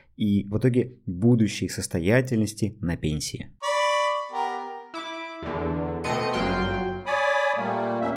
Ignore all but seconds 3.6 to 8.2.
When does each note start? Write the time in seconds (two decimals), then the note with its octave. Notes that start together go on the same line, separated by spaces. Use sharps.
3.63 D5 B5 C#6
4.32 B3 G4 A#4
4.94 E4 D6
5.42 E2 D3
6.04 B2 A3 C4 D#5 C#7 D#7
6.33 G1 F#2 F#3 F4 G5 C6
7.06 C#5 D5 G#5 B5 D6 D#6
7.56 A#2 G3 A3 A#3
8.01 E2 A#3 C#4 E5